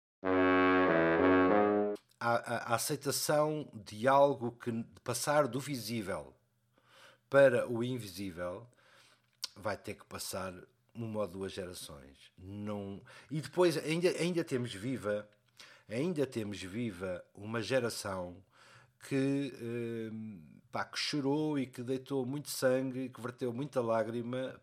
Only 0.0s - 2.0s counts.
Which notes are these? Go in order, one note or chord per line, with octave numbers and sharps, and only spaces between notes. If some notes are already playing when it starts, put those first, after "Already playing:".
F#2
E2
F#2
G#2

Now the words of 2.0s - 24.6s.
a, a, a aceitação de algo que passar do visível para o invisível vai ter que passar uma ou duas gerações. Não... E depois ainda, ainda temos viva ainda temos viva uma geração que, eh, pá, que chorou e que deitou muito sangue e que verteu muita lágrima